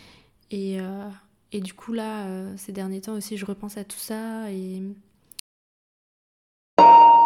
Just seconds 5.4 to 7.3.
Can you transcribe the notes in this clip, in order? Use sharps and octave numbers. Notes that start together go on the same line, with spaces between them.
A#5